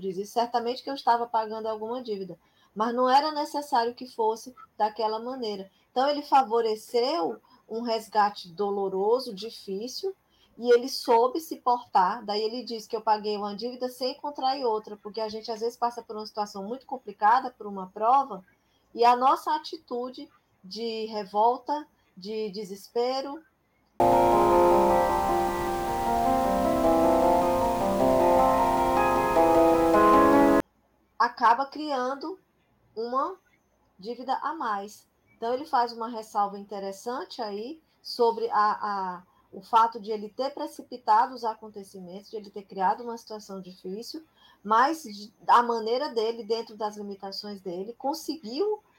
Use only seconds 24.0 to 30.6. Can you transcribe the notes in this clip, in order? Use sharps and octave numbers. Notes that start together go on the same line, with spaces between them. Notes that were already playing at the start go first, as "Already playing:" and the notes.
Already playing: A#2 F3 C4
A#4
G#3
F3
G3
G4
F3
F4
G4
G4
A#3
A#3
C4
G3
E4
E3
F3
F3
F3
A#3
G3
C3
F3
C4
A#4
A#4
G#4
G#4
E3
E3
E4
G#3
C#4
C#4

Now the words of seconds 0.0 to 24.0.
diz isso, certamente que eu estava pagando alguma dívida, mas não era necessário que fosse daquela maneira. Então, ele favoreceu um resgate doloroso, difícil, e ele soube se portar. Daí ele diz que eu paguei uma dívida sem contrair outra, porque a gente às vezes passa por uma situação muito complicada, por uma prova, e a nossa atitude de revolta, de desespero,